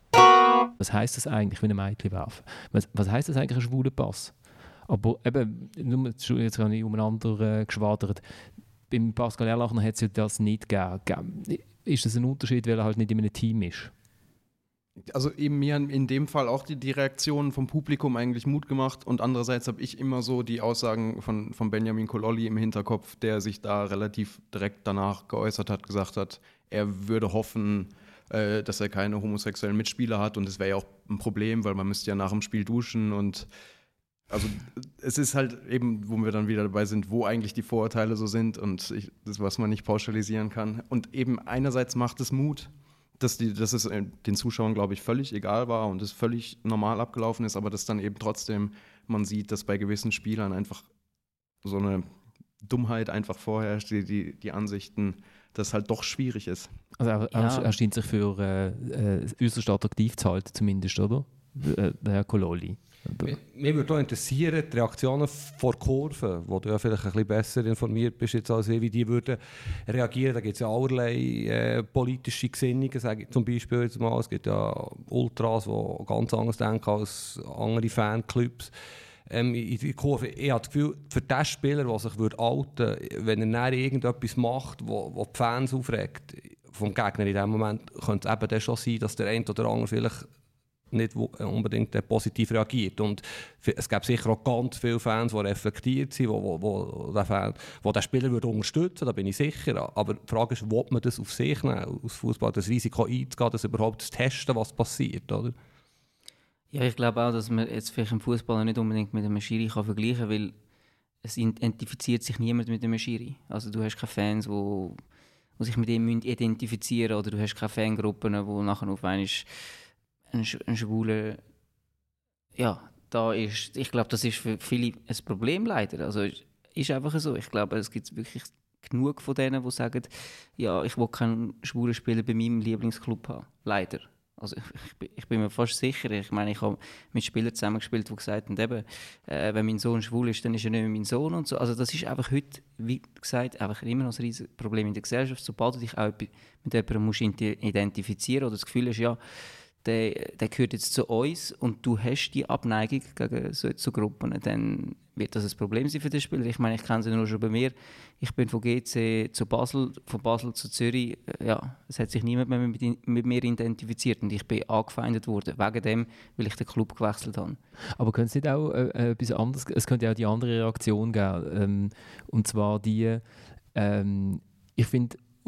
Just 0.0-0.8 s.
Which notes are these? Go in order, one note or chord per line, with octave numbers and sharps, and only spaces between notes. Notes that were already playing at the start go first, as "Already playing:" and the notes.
A#3 B3 F#4